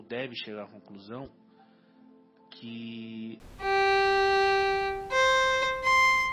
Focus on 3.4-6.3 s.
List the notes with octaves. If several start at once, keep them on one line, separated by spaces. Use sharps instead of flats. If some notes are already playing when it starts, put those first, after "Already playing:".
G4
C5
C6